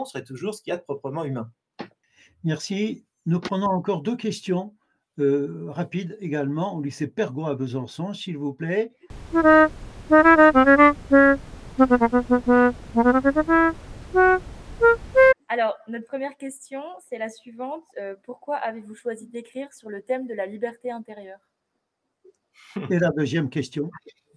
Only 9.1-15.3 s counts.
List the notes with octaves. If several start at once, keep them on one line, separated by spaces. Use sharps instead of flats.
E4
D#4
D#4
E4
D#4
C4
C#4
D4
C#4
C4
B3
A#3
B3
B3
B3
A#3
B3
C4
C#4
D#4
E4
F#4
A#4
C5